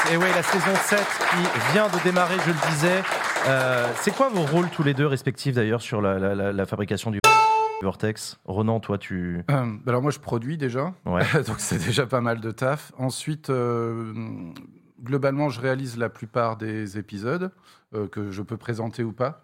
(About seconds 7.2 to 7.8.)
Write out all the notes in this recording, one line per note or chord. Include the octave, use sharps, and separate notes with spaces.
A4